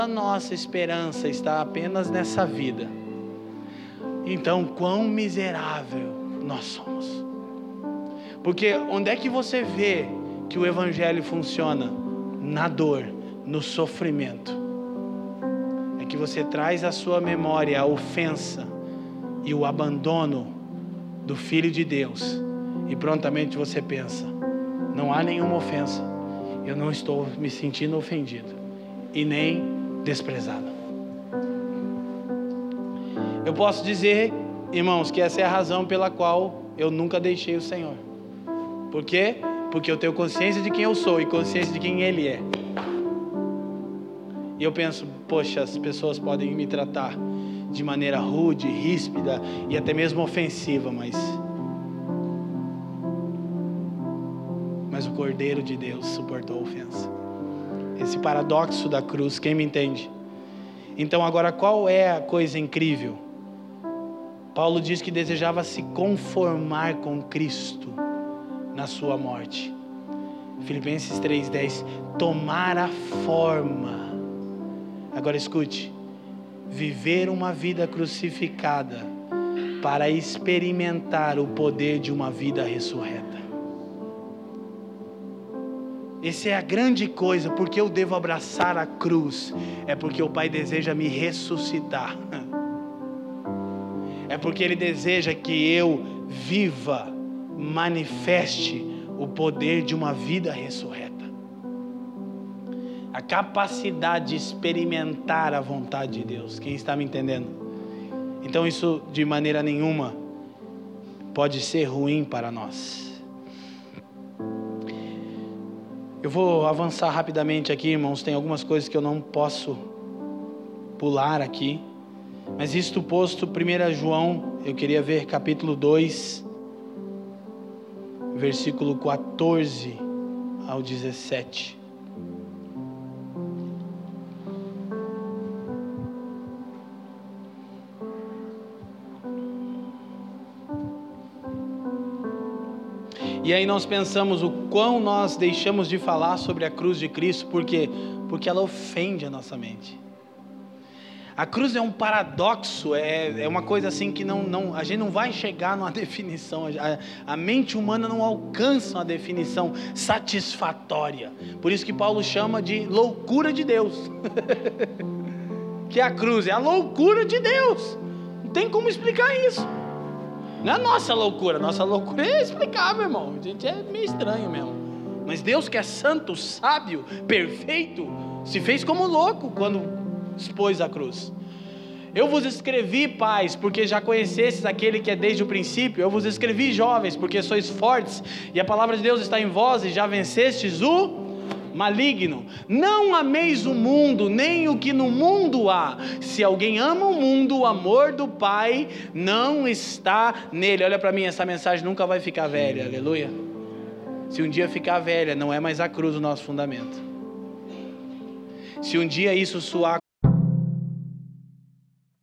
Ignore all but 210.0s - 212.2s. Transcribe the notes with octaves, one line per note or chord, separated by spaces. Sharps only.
C3 E3 F#3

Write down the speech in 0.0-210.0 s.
a nossa esperança está apenas nessa vida, então quão miserável nós somos. Porque onde é que você vê que o Evangelho funciona? Na dor, no sofrimento. É que você traz à sua memória a ofensa e o abandono do Filho de Deus, e prontamente você pensa: não há nenhuma ofensa, eu não estou me sentindo ofendido e nem desprezado. Eu posso dizer, irmãos, que essa é a razão pela qual eu nunca deixei o Senhor. Por quê? Porque eu tenho consciência de quem eu sou e consciência de quem Ele é. E eu penso, poxa, as pessoas podem me tratar de maneira rude, ríspida e até mesmo ofensiva, mas Cordeiro de Deus suportou a ofensa. Esse paradoxo da cruz, quem me entende? Então agora qual é a coisa incrível? Paulo diz que desejava se conformar com Cristo na sua morte. Filipenses 3:10 tomar a forma. Agora escute, viver uma vida crucificada para experimentar o poder de uma vida ressurreta. Essa é a grande coisa, porque eu devo abraçar a cruz, é porque o Pai deseja me ressuscitar. É porque Ele deseja que eu viva, manifeste o poder de uma vida ressurreta a capacidade de experimentar a vontade de Deus. Quem está me entendendo? Então, isso de maneira nenhuma pode ser ruim para nós. Eu vou avançar rapidamente aqui, irmãos. Tem algumas coisas que eu não posso pular aqui. Mas isto posto, 1 João, eu queria ver capítulo 2, versículo 14 ao 17. E aí nós pensamos o quão nós deixamos de falar sobre a cruz de Cristo, porque porque ela ofende a nossa mente. A cruz é um paradoxo, é, é uma coisa assim que não, não, a gente não vai chegar numa definição, a, a mente humana não alcança uma definição satisfatória. Por isso que Paulo chama de loucura de Deus. que a cruz é a loucura de Deus. Não tem como explicar isso. Não é nossa loucura, nossa loucura é explicável, irmão. A gente é meio estranho mesmo. Mas Deus que é santo, sábio, perfeito, se fez como louco quando expôs a cruz. Eu vos escrevi, pais, porque já conhecestes aquele que é desde o princípio. Eu vos escrevi, jovens, porque sois fortes, e a palavra de Deus está em vós, e já vencestes o maligno. Não ameis o mundo, nem o que no mundo há. Se alguém ama o mundo, o amor do Pai não está nele. Olha para mim, essa mensagem nunca vai ficar velha, aleluia. Se um dia ficar velha, não é mais a cruz o nosso fundamento. Se um dia isso soar